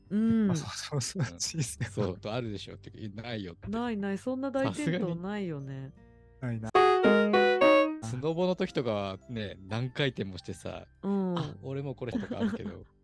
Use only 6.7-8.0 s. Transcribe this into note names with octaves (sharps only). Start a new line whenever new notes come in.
F#4 G#4
G#3 A#4
F#4 B4
D#4 C#5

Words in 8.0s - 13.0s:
スノボの時とかはね、何回転もしてさ、うん。あ、俺もこれとかあるけど。